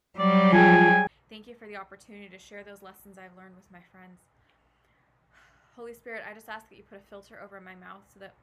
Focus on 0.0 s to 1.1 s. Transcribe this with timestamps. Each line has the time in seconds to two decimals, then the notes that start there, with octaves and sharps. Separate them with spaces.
0.19 F#3 G3 D5
0.53 F3 G#4 G5 G#5